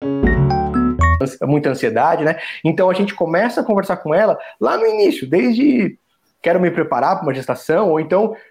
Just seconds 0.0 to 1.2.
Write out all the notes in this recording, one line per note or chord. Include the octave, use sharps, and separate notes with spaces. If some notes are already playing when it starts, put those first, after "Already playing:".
C#3 C#4
A1 D2 F#3 A#6
C#3
G5
B3 E6
E2 C#6 A#6